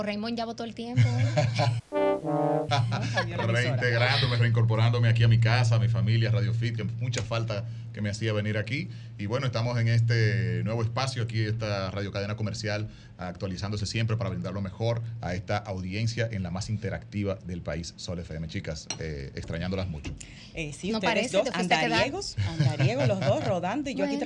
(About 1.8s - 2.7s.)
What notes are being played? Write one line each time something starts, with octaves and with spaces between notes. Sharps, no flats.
C2 D4 G4
D3 D#3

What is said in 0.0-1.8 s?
Raymond ya votó el tiempo.